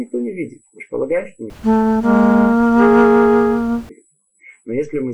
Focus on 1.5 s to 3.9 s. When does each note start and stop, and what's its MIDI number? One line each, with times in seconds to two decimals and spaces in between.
1.64 2.00 57
2.02 2.50 56
2.02 3.74 58
2.78 3.56 68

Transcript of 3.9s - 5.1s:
видит. Но если мы